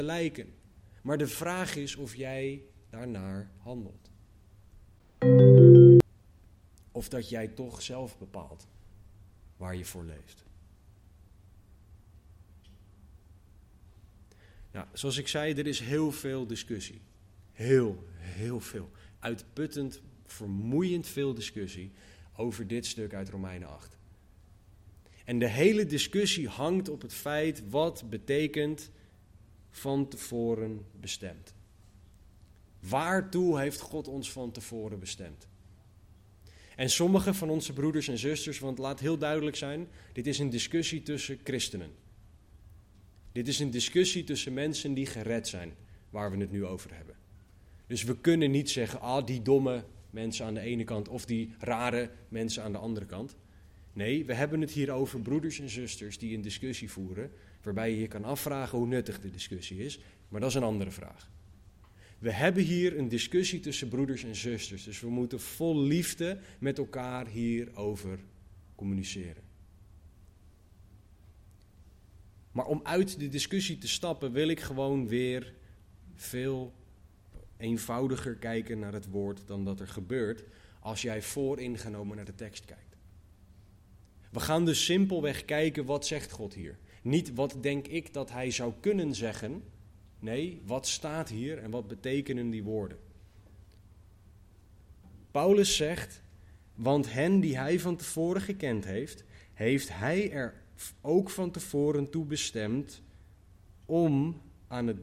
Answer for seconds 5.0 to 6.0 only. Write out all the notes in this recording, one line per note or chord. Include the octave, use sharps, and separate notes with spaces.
C3 G3 C4 B4
G4
F4
F4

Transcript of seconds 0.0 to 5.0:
lijken. Maar de vraag is of jij daarnaar handelt.